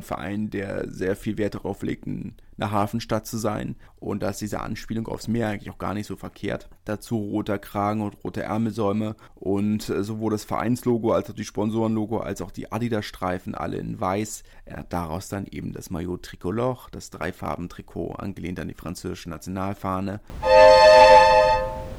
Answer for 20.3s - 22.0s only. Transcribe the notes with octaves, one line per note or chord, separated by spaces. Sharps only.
C5 D#5 A5